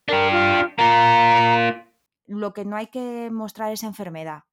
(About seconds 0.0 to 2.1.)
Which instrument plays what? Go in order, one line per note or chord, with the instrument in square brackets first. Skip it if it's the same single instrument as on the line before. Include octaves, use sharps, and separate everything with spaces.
[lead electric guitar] D4 G4 [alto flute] A#4
[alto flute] F4
[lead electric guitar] A#3 F4 [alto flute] A#5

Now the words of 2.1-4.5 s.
lo que no hay que mostrar es enfermedad.